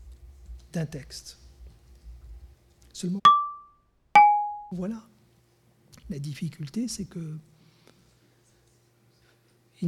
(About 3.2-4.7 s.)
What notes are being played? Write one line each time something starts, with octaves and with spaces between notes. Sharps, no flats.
D6
G#5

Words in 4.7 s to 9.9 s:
voilà, la difficulté, c'est que il